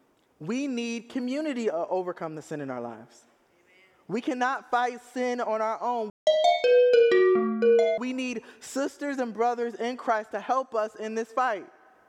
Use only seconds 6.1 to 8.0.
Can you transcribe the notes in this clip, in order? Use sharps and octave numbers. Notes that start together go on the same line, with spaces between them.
D#5
F5
B4
A#4
F#4
A3
A#4
E5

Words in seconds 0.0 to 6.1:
we need community to overcome the sin in our lives. We cannot fight sin on our own.